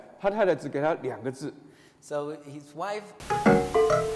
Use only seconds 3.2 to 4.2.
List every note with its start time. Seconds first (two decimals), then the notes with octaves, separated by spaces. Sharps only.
3.30 G#4
3.46 C#2 D#3 F#3 D4 A#4 F#5
3.74 A4 F5 C6
3.90 D#5 E5